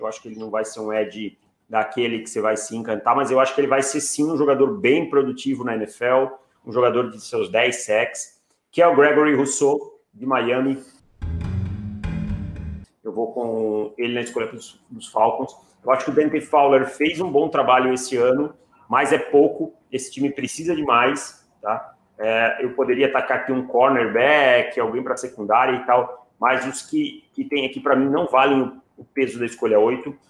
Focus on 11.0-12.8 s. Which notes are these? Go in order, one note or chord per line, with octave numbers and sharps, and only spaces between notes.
D1 E2
A#1 F#2
G#2
E2 G#2
E2 G2
D#2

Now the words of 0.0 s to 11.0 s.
Eu acho que ele não vai ser um Ed daquele que você vai se encantar, mas eu acho que ele vai ser sim um jogador bem produtivo na NFL, um jogador de seus 10 sacks, que é o Gregory Rousseau, de Miami.